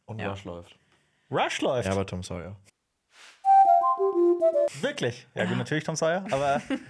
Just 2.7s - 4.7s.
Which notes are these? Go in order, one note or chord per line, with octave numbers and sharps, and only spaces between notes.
G5
F5
C6
G4
F4
E5
D5